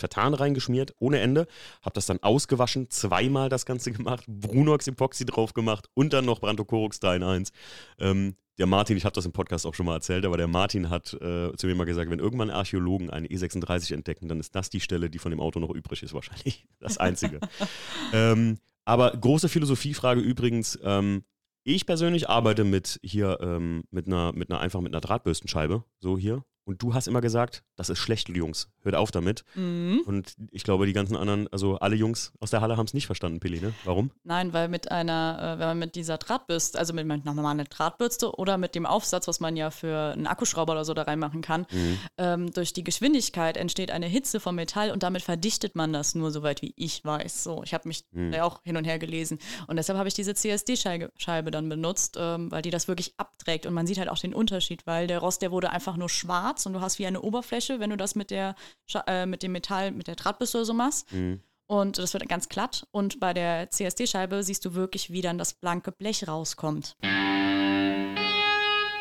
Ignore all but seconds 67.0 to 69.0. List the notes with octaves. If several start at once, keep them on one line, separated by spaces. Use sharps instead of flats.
G2
G#4